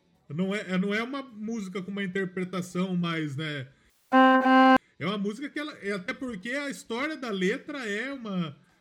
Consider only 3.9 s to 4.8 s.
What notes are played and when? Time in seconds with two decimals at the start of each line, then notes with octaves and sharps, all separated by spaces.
4.13 C4
4.44 C4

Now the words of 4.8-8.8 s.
É uma música que ela. É até porque a história da letra é uma.